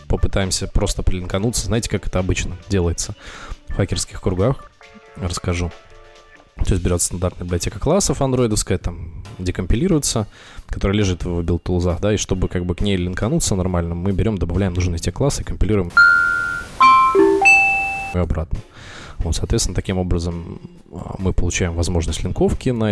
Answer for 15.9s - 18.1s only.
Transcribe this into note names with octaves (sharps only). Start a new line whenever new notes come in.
F6 F#6
C6 E6 D7
E4 G4
G5 E7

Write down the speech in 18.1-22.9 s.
ее обратно. Вот, соответственно, таким образом а, мы получаем возможность линковки на